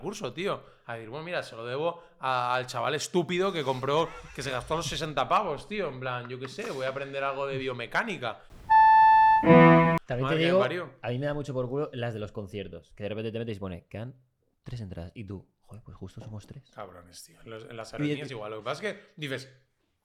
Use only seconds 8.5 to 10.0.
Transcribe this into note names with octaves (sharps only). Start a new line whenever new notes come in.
A5
E3 B3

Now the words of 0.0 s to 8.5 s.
curso, tío. A decir, bueno, mira, se lo debo a- al chaval estúpido que compró, que se gastó los 60 pavos, tío. En plan, yo qué sé, voy a aprender algo de biomecánica.